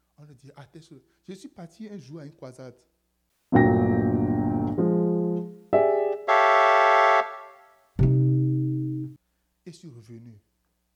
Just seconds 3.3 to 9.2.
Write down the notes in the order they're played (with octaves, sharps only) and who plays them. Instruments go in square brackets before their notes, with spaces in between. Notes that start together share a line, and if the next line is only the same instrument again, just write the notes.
[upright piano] G1 D2 A#2 F#3 G5 A#6
F3 G#3
G4 G#4 D5 E5
[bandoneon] G4 A4 C#5 E5 F5
[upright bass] C3 D#4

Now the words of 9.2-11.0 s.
et je suis revenu.